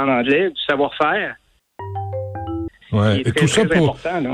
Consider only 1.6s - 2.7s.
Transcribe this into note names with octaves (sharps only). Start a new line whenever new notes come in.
G2
G5
C5
E2
E4